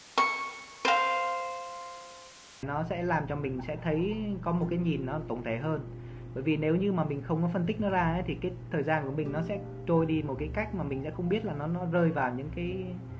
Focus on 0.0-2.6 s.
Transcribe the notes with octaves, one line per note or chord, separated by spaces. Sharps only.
C#6
C5 F5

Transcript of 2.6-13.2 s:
nó sẽ làm cho mình sẽ thấy có một cái nhìn nó tổng thể hơn. Bởi vì nếu như mà mình không có phân tích nó ra ấy, thì cái thời gian của mình nó sẽ trôi đi một cái cách mà mình sẽ không biết là nó nó rơi vào những cái